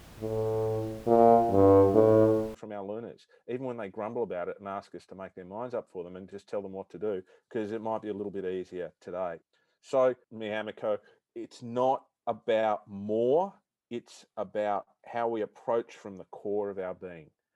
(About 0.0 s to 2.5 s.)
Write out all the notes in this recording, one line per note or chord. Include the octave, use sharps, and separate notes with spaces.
A2
A#2
G2
A2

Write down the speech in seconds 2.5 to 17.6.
from our learners, even when they grumble about it and ask us to make their minds up for them and just tell them what to do, because it might be a little bit easier today. So, mi amico, it's not about more, it's about how we approach from the core of our being.